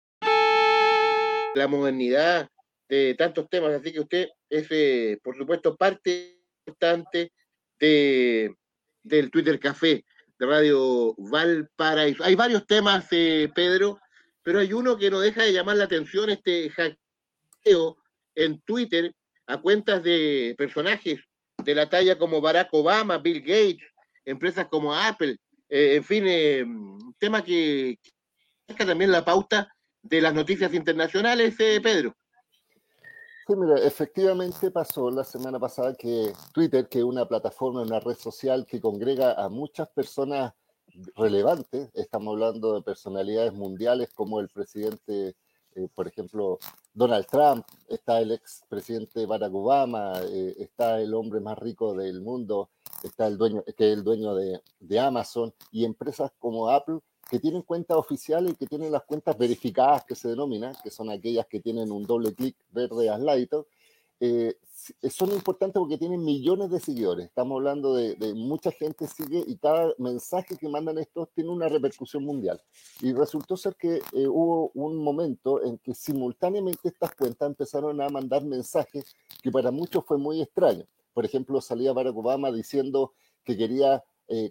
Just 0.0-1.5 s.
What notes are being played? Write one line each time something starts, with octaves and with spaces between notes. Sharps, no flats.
A4 G#5